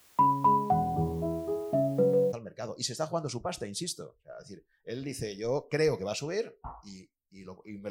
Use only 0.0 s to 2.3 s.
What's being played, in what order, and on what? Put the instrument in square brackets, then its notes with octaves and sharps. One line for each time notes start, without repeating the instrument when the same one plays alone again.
[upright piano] C#3 [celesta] B5
[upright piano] G#3 [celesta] B5
[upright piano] E1 [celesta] F#5
[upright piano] E2
E4
G#4
[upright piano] C#3 [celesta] E5
[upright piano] F#3 [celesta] B4
[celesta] B4